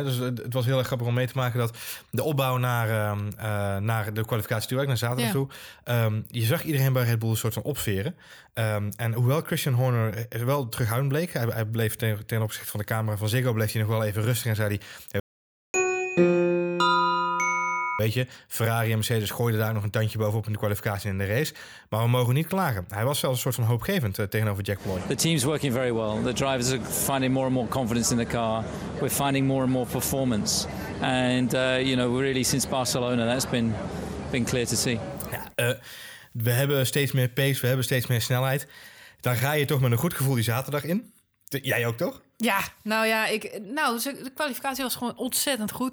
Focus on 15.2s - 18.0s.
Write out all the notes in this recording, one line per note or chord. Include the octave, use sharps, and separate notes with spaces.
F#4 D#7
F3
B5 D#6 F6
C#7